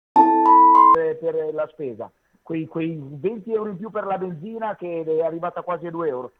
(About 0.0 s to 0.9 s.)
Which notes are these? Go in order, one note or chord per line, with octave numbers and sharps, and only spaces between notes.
C4 E4 A4 A5
B5
C6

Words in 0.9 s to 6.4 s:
per la spesa, quei, quei, 20 euro in più per la benzina che è arrivata quasi a 2 euro.